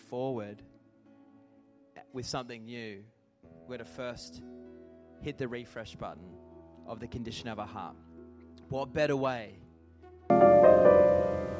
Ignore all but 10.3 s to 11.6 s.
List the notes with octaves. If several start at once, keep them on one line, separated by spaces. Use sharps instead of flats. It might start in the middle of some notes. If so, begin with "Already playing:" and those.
Already playing: C3 F3 G#3 D5 F5
D5 F5
C5 D#5
B4 D5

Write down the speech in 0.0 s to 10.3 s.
forward with something new, we're to first hit the refresh button of the condition of our heart. What better way